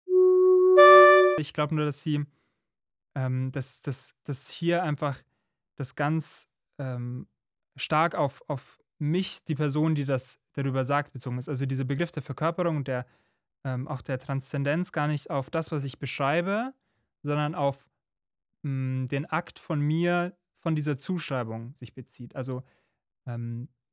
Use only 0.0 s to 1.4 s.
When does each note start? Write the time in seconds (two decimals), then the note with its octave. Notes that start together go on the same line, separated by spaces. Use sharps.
0.08 F#4
0.78 D5